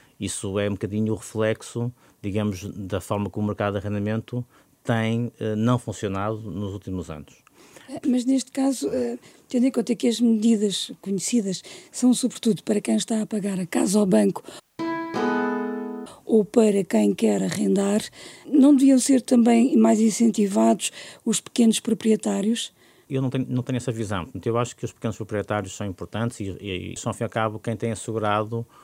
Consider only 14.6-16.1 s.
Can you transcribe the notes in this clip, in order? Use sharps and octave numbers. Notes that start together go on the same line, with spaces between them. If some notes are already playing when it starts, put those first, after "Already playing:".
E4
G#3 B3 A4